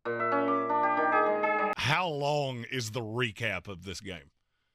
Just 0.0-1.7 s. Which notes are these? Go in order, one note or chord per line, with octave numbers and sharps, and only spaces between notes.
A#2
E5
C#4
D6
D4
G4
D#3
G#4
G#3
G#4
G3